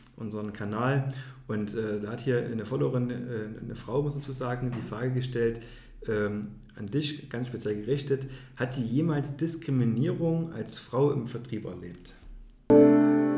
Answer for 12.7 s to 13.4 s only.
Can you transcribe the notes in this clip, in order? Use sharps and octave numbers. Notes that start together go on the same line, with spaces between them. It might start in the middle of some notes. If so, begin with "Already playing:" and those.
Already playing: C3 A3 D4 A4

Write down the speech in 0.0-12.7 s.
unseren Kanal. Und äh, da hat hier eine Followerin, äh, eine Frau, muss man so sagen, die Frage gestellt, ähm, an dich ganz speziell gerichtet, hat sie jemals Diskriminierung als Frau im Vertrieb erlebt?